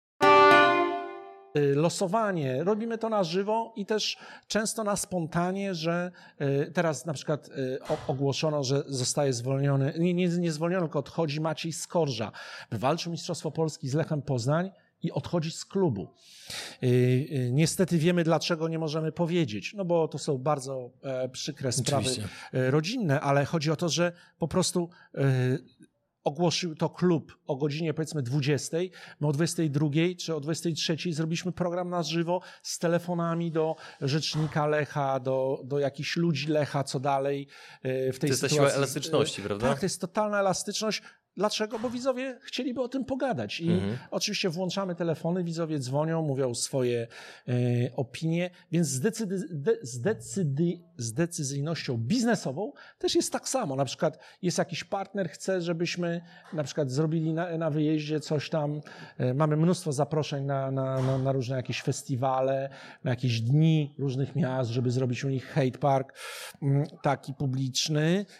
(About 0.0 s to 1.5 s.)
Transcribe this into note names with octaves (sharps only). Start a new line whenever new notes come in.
D4 G4
F4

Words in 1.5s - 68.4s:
losowanie. Robimy to na żywo i też często na spontanie, że e, teraz na przykład ogłoszono, że zostaje zwolniony, nie, nie, nie zwolniony, tylko odchodzi Maciej Skorża. Wywalczył Mistrzostwo Polski z Lechem Poznań i odchodzi z klubu. Yy, yy, Niestety wiemy, dlaczego nie możemy powiedzieć, no bo to są bardzo e, przykre sprawy Oczywiście. e, rodzinne, ale chodzi o to, że po prostu e, ogłosił to klub o godzinie powiedzmy 20, my o 22 czy o 23 zrobiliśmy program na żywo z telefonami do rzecznika Lecha, do, do jakichś ludzi Lecha, co dalej w tej To jest ta sytuacji. siła elastyczności, prawda? Tak, to jest totalna elastyczność. Dlaczego? Bo widzowie chcieliby o tym pogadać. I oczywiście włączamy telefony, widzowie dzwonią, mówią swoje e, opinie, więc z, decyd- de, z, decydy, z decyzyjnością biznesową też jest tak samo. Na przykład jest jakiś partner, chce, żebyśmy na przykład zrobili na, na wyjeździe coś tam. E, mamy mnóstwo zaproszeń na, na, na, na różne jakieś festiwale, na jakieś dni różnych miast, żeby zrobić u nich hate park mm, taki publiczny.